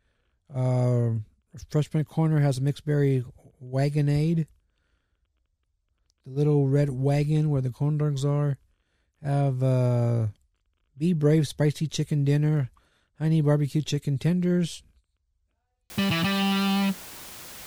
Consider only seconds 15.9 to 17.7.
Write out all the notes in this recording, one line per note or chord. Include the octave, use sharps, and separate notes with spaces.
G3
E3
G3